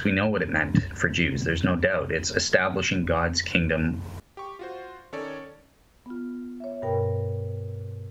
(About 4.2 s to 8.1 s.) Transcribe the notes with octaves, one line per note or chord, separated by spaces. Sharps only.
G4 C#6
F4 F#4 C5
D#3 C#4 A4 C#5 D5
B3 F4
C#5 E5
G2 B2 A#4 G5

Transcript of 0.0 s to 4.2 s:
We know what it meant for Jews. There's no doubt. It's establishing God's kingdom